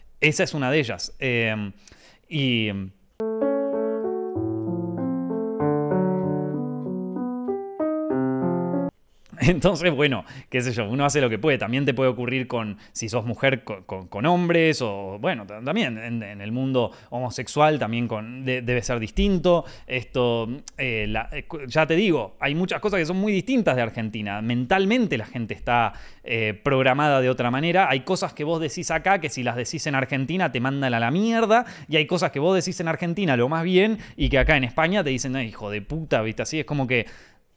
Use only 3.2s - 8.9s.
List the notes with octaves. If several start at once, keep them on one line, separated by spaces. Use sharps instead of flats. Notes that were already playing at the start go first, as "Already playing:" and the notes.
Already playing: A3
C#4
A3
F#4
A2
F3
C4
A3
D3
F#3
D3
B3
F#3
B3
G4
D#4
C3
F3
C#4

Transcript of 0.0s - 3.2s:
Esa es una de ellas. Y